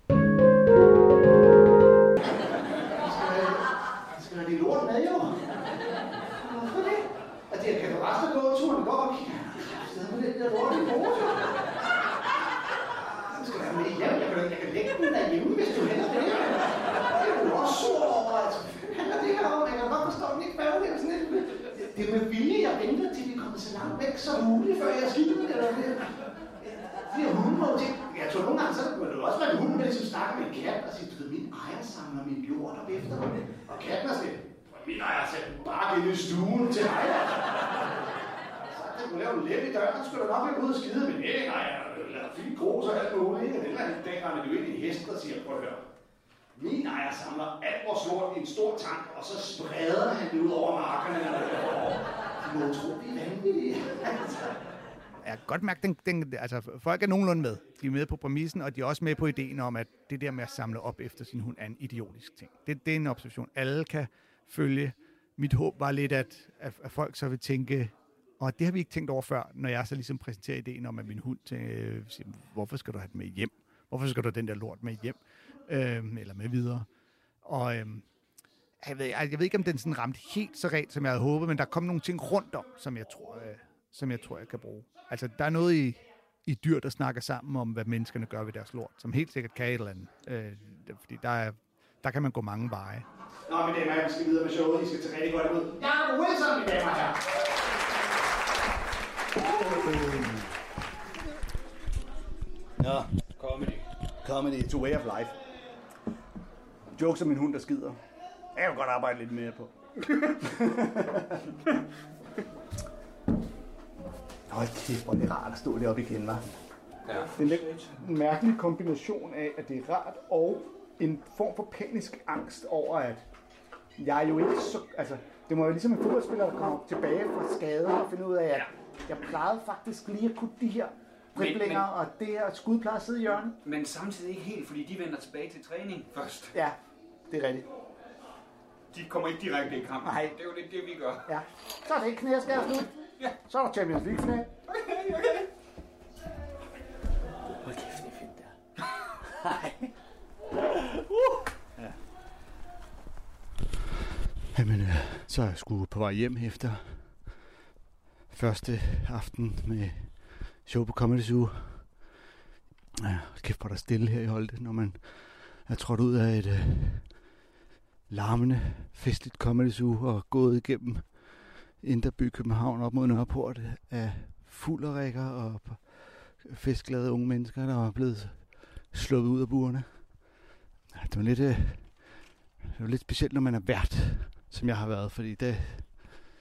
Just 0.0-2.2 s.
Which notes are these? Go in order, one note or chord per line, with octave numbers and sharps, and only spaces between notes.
D#3 G#3 C#5
C5
A#4
F#4
G#4
A#4
C#5
D#3 G#3 C5
G#4
A#4
G#4
A#4
C5